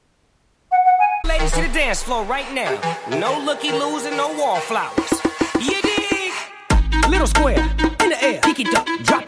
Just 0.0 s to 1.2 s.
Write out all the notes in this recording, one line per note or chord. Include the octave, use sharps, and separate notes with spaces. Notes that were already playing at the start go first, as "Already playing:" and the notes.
F#5
F#5
G#5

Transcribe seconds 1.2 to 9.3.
ladies to the dance floor right now. No looky loos and no wallflowers. You dig? Little square in the air, pick it up, drop